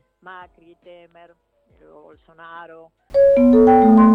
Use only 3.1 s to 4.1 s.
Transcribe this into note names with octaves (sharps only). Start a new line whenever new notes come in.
C#5
B3
A4
G5
A3
C6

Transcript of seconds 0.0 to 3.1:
Macri, Temer, luego Bolsonaro,